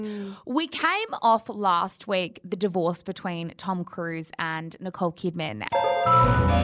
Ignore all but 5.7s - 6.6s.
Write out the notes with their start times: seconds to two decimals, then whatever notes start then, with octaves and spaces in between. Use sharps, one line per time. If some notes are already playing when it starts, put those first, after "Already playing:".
5.73 C#5 F5 A5 A#5
5.84 A4 C5
6.06 B1 B5 E6
6.23 A1 B3
6.37 E2 G3 C#4
6.49 C5 D5 F5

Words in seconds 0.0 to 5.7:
Mm. We came off last week the divorce between Tom Cruise and Nicole Kidman.